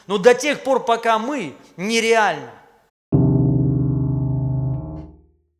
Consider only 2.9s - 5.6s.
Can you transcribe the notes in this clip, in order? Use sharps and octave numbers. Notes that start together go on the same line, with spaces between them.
A#1 D#2 C3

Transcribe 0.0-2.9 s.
Но до тех пор, пока мы нереально